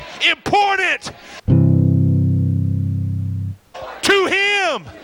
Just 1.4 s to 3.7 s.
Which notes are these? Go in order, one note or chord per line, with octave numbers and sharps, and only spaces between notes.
G2 C3 E3